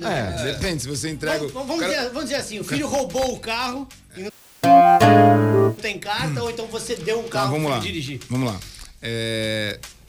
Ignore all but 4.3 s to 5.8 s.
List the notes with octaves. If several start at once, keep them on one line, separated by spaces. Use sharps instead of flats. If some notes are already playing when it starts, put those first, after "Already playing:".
F3 C#4
G5
A2 G#3 D4 F5
G4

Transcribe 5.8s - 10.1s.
tem carta, ou então você deu o Tá, carro lá. ele dirigir. Vamos lá. É,